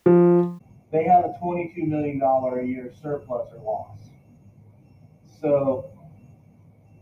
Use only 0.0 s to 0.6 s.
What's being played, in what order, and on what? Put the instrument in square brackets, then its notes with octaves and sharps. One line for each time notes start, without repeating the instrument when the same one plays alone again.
[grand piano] F3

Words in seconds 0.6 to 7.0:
they have a $22 million a year surplus or loss. So